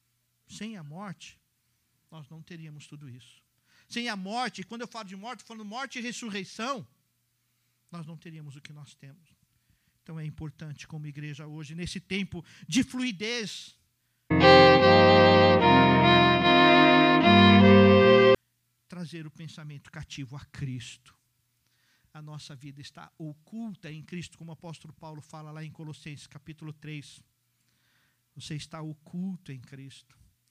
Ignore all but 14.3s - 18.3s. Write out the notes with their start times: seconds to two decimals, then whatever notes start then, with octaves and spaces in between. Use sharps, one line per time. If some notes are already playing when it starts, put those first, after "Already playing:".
Already playing: F2 C3 D#3
14.40 G4 C5
14.80 G2 F3 A#3 D#4 G4 C5
15.61 F2 C3 G3 C4 D#4 F4 A#4
16.01 F4
16.42 D#3 C4 D#4 F4
17.22 G2 G3 A#3 F4
17.62 G4 C5
18.03 A#2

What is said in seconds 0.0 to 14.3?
Sem a morte, nós não teríamos tudo isso sem a morte, e quando eu falo de morte, falando morte e ressurreição, nós não teríamos o que nós temos. Então é importante, como igreja hoje, nesse tempo de fluidez,